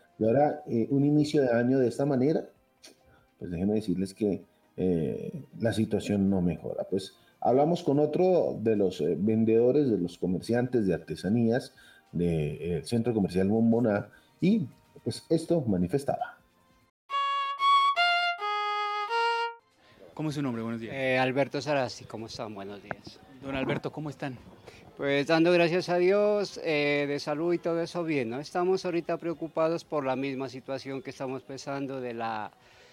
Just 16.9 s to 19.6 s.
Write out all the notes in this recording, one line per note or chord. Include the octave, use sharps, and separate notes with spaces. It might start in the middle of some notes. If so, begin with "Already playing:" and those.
C#5
C#6
F5
G#4
A#4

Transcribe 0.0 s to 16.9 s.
Y ahora, eh, un inicio de año de esta manera, pues déjenme decirles que eh, la situación no mejora. Pues hablamos con otro de los eh, vendedores, de los comerciantes de artesanías del centro comercial Bombona y pues esto manifestaba.